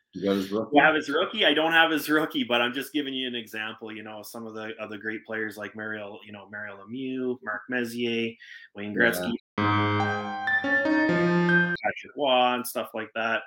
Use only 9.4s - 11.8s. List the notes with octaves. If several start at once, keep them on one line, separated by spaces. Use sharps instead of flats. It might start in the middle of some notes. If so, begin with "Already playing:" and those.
G#2
G5
A6
C#4
D#4
F3
G6